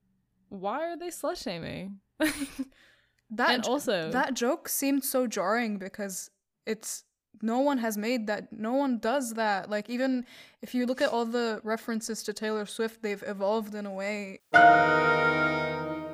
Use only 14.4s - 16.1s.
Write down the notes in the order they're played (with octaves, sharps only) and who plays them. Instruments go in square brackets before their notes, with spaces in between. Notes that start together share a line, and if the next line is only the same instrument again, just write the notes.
[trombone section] E2 D#3 E3 [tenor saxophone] D#4 [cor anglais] A#4 [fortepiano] F5 F#6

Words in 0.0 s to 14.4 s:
why are they slut shaming? That And also- that joke seemed so jarring because it's no one has made that. No one does that. Like even if you look at all the references to Taylor Swift, they've evolved in a way